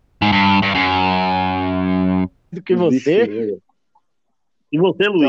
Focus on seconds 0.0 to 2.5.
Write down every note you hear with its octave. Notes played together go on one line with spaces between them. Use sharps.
G#2
G2
G2
F#2